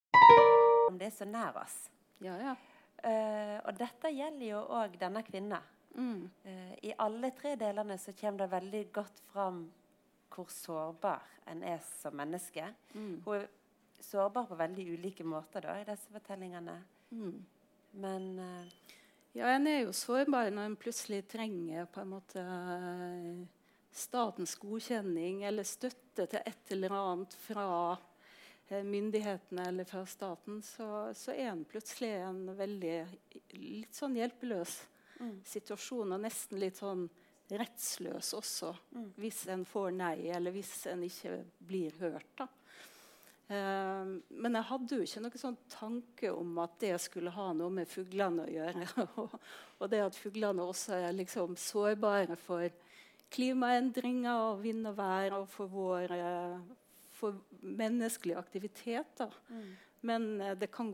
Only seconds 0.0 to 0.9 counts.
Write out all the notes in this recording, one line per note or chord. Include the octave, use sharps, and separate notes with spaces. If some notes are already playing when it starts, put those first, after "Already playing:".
B5
A#5
A#4
D5